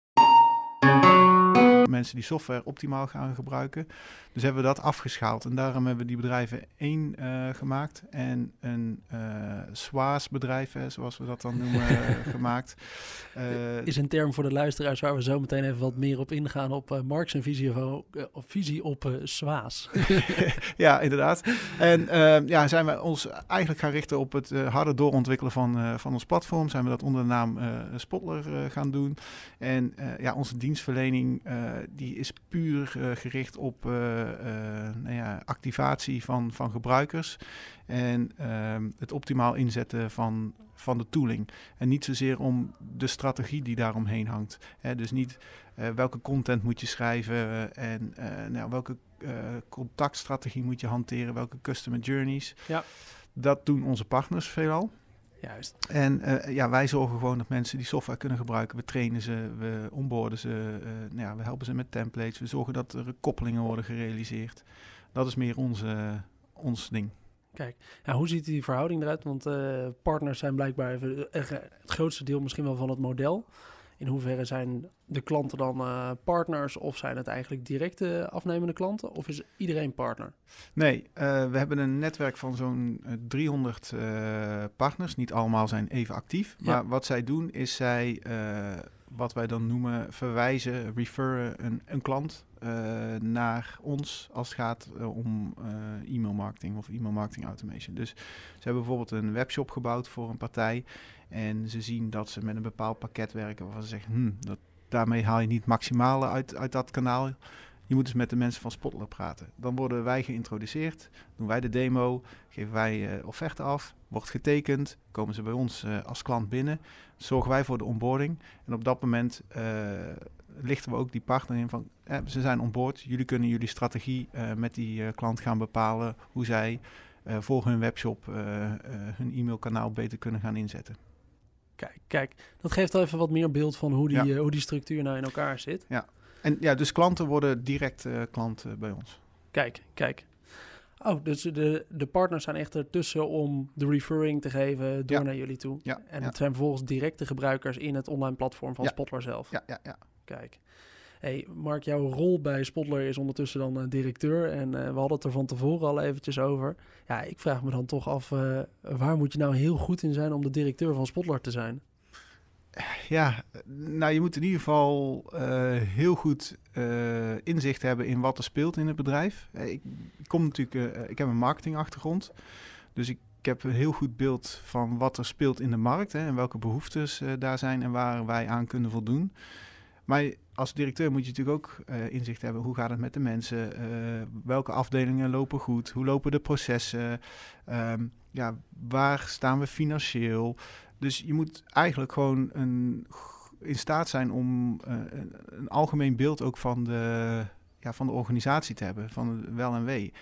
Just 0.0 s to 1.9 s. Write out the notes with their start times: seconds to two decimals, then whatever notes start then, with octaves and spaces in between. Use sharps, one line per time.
0.17 A#5
0.82 C#3
1.03 F#3
1.55 B3